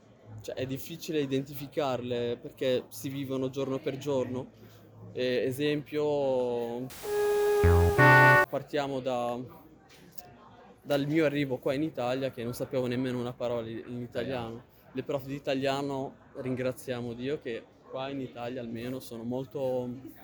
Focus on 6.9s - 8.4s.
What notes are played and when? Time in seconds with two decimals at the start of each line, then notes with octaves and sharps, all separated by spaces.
7.06 G#4
7.64 F2
7.98 C3 D4 F#4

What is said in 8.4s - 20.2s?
partiamo da dal mio arrivo qua in Italia che non sapevo nemmeno una parola in italiano. Le prof di italiano ringraziamo Dio che qua in Italia almeno sono molto,